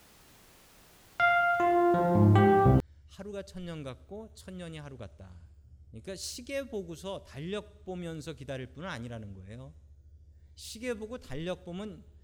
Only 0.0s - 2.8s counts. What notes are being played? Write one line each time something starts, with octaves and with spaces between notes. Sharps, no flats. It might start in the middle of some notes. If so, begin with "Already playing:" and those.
F5
F4
F3
G#2
G4
C2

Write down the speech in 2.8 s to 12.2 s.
하루가 천년 같고 천년이 하루 같다. 그러니까 시계 보고서 달력 보면서 기다릴 분은 아니라는 거예요. 시계 보고 달력 보면